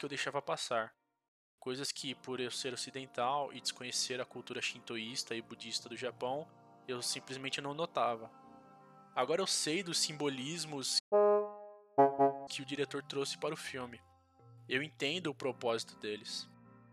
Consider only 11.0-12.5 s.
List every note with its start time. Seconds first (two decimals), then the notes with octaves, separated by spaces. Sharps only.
11.13 G#3
11.98 C#3
12.19 C#3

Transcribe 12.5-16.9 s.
que o diretor trouxe para o filme. Eu entendo o propósito deles.